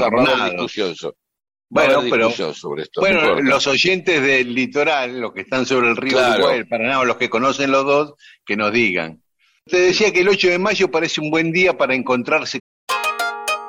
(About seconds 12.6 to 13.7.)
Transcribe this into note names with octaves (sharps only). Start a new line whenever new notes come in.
A#3 G#4 C5
D#5
F5
D#5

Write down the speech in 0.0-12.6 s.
hablar discusión. Bueno, pero... sobre esto. no Bueno, los oyentes del litoral, los que están sobre el río Claro. Uruguay, el Paraná, o los que conocen los dos, que nos digan. Te decía que el 8 de mayo parece un buen día para encontrarse